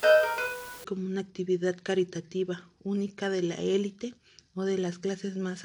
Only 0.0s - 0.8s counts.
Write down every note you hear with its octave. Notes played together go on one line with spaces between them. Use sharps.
A4 B4 D#5 G6
A#4
B4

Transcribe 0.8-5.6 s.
como una actividad caritativa única de la élite o de las clases más